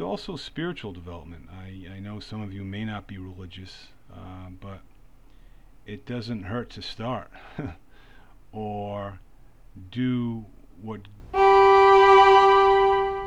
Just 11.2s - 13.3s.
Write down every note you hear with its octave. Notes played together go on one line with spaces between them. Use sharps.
G4 B5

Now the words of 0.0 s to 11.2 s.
also spiritual development. I, I know some of you may not be religious, uh, but it doesn't hurt to start or do what